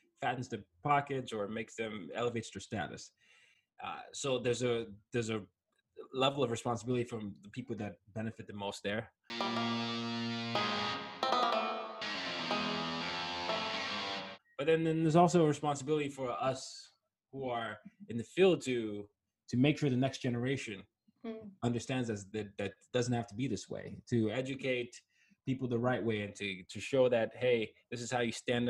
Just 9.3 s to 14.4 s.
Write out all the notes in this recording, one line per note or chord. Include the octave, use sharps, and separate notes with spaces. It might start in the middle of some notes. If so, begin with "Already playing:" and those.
Already playing: A#2
G3
A#3
G#2 G#3
G2
F2
C4
B3
A#3
A3
G#2
F#2
F2
E2
G#3
F2
G2 A3
F2
G2
G#2
G2